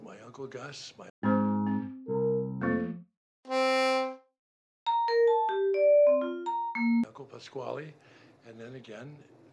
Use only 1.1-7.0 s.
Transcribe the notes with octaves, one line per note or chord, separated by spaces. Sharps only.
G#2 C4 C5
C4
C2 A#4
F2 F3 A3 A#3
C4
A#5
A#4
A5
G4
D5
C4
F4
A#5
A#3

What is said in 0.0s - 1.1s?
My uncle Gus, my